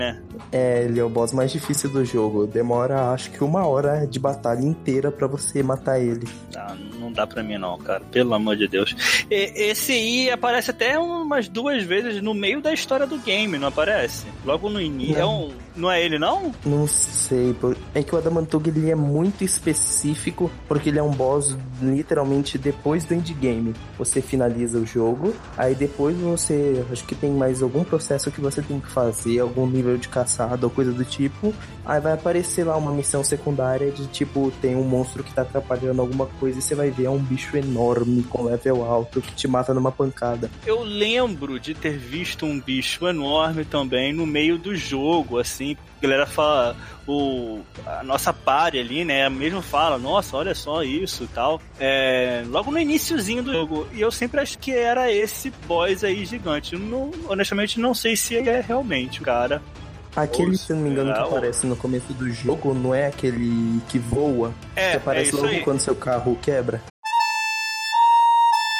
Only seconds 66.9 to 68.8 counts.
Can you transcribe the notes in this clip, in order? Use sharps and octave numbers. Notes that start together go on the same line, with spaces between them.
A5
A#5
A5
A#5
A5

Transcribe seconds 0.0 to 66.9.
né? É, ele é o boss mais difícil do jogo. Demora, acho que uma hora de batalha inteira pra você matar ele. Ah, não dá pra mim não, cara. Pelo amor de Deus. E- esse aí aparece até umas duas vezes no meio da história do game, não aparece? Logo no início. É um, não é ele, não? Não sei, é que o Adamantuga ele é muito específico, porque ele é um boss literalmente depois do endgame. Você finaliza o jogo, aí depois você, acho que tem mais algum processo que você tem que fazer, algum nível de caçada ou coisa do tipo. Aí vai aparecer lá uma missão secundária de tipo, tem um monstro que tá atrapalhando alguma coisa e você vai ver é um bicho enorme com level alto que te mata numa pancada. Eu lembro de ter visto um bicho enorme também no meio do jogo, assim. A galera fala, o, a nossa party ali, né, mesmo fala, nossa, olha só isso e tal. É, logo no iniciozinho do jogo. E eu sempre acho que era esse boss aí gigante. Não- honestamente, não sei se ele é realmente o cara. Aquele, se não me engano, que aparece no começo do jogo não é aquele que voa, É, que aparece é logo aí. quando seu carro quebra.